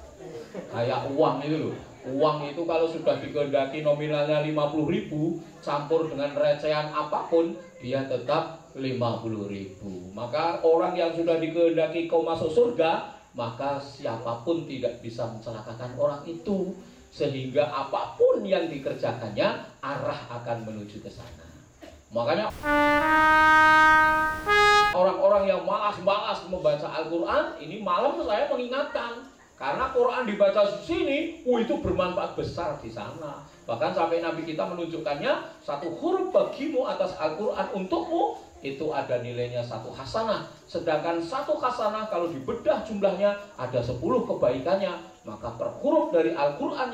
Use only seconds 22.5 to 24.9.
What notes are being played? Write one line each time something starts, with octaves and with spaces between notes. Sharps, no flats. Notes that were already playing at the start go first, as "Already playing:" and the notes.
D4
D#4
G#4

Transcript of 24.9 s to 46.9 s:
orang-orang yang malas-malas membaca Al-Quran ini malam saya mengingatkan karena Quran dibaca di sini, uh, itu bermanfaat besar di sana. Bahkan sampai Nabi kita menunjukkannya satu huruf bagimu atas Al-Quran untukmu itu ada nilainya satu hasanah. Sedangkan satu hasanah kalau dibedah jumlahnya ada sepuluh kebaikannya. Maka per huruf dari Al-Quran